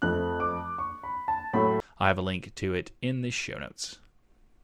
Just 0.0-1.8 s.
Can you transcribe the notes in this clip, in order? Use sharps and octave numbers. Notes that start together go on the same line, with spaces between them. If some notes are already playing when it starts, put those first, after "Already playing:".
F2 F3 A3 F#6
D6
C#6
B5
A5
A2 F#3 A3 B5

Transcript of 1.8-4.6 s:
I have a link to it in the show notes.